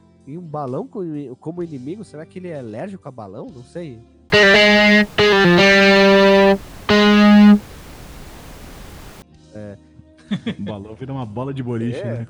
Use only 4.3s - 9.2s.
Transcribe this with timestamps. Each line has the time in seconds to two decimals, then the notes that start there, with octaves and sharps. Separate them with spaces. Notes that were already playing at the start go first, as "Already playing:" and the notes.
4.34 G#3
4.43 G3
4.54 G#3
5.19 G#3
5.32 G3
5.45 F3
5.58 G3
6.90 G#3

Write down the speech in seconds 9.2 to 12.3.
É... o balão vira uma bola de boliche, é, né?